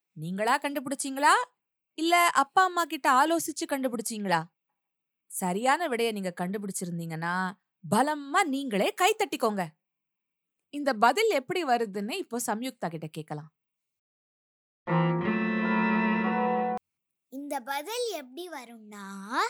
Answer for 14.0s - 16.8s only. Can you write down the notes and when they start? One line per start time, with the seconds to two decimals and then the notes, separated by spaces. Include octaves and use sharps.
14.87 E3 F3 A#3 C4
15.21 F#3 A3
15.62 E4 A#4
16.24 F#4 B4 A#5